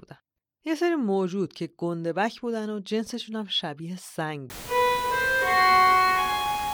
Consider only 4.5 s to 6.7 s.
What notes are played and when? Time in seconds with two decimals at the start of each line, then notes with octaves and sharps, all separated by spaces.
4.68 B4
5.11 C5
5.43 F#4 C6
6.17 G#5